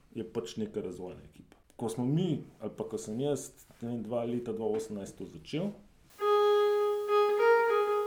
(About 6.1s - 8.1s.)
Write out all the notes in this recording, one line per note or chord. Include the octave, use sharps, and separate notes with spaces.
G#4
G#4
A#4
G#4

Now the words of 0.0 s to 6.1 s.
je pač neka razvojna ekipa. Ko smo mi, ali pa ko sem jaz, ne dva leta 2018 to začel,